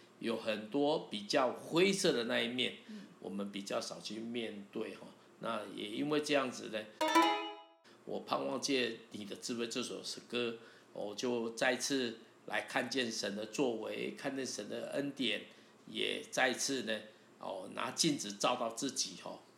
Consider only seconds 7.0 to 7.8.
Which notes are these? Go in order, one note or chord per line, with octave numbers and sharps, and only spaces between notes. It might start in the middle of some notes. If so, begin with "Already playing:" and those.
D#4
A4
E4
G#4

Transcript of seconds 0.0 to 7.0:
有很多比较灰色的那一面，我们比较少去面对哈。那也因为这样子呢，